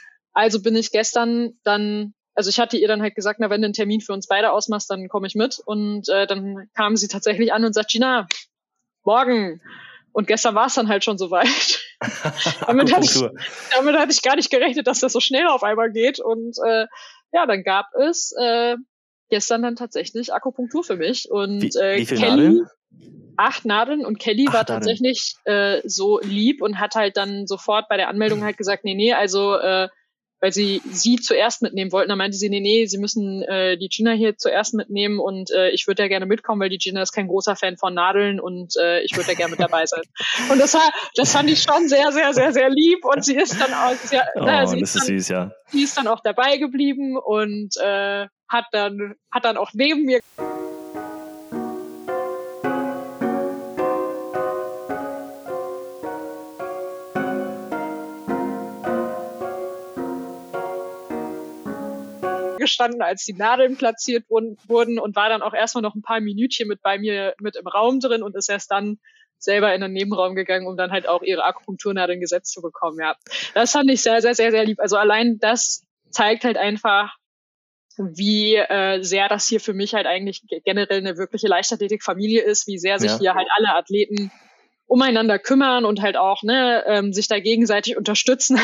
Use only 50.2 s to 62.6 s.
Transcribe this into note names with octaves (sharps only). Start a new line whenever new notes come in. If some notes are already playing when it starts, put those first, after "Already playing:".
D#4 F#4 A#4 D#5
D#4 G#4 D#5 F#5
A#3 D#4 F#4
F#4 C5 F5
C4 F4 G#4 C#5 F#5
A#3 C#4 F#4
D#4 F#4 C5
F#4 C5 D#5 F#5
C#4 G#4 D#5 F#5
F#4 C5 F5
D#4 A#4 C#5 F#5
F#4 C#5 F5
G#3 C4 F#4 C#5 F#5
D#4 A#4 F5
G#3 C4 F4 A#4 F5
A#3 F4 C5 D#5 F#5
F#4 C#5 F5
C4 F4 A#4
F#4 A#4 C#5 F5
A#3 D#4 F#4 A#4
G#3 C#4 G#4
F#4 C#5 F#5